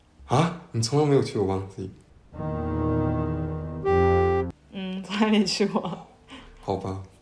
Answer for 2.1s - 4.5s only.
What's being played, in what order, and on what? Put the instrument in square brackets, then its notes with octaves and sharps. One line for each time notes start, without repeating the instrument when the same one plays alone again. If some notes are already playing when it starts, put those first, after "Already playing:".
[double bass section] E2 A#2 D#3
[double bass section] F2 [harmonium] G4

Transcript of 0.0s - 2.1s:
啊，你从来没有去过王子？